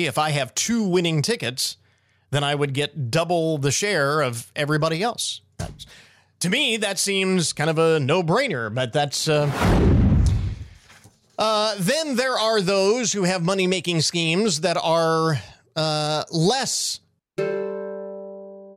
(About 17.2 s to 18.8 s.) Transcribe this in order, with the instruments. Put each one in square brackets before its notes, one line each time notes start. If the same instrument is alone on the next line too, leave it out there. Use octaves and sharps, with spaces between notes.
[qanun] G3 A4 C5